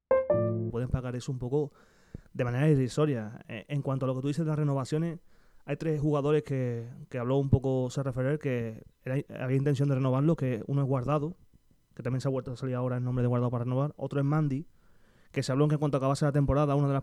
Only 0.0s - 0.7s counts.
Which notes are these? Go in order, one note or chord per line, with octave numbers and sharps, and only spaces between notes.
C5
A2 F3 D5